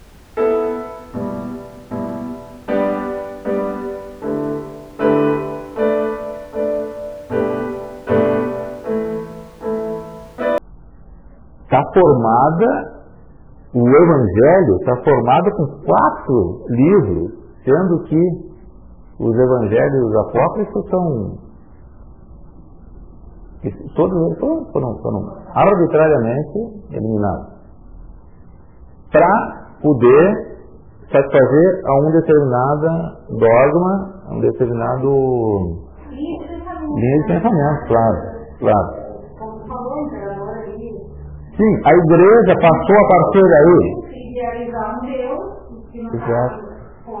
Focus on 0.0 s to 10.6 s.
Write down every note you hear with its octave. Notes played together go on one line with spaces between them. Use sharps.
B3 E4 A4
B2 G3 E4
B2 G3 E4
G3 B3 D4 G4 D5
G3 B3 D4 G4 D5
D3 A3 E4 G4 B4
D3 A3 E4 G4 B4
A3 D4 B4 D5
A3 D4 B4 D5
B2 A3 D4 G4 B4
B2 A3 D4 G4 B4
E3 A3 E4
E3 A3 E4
B3 E4 B4 D5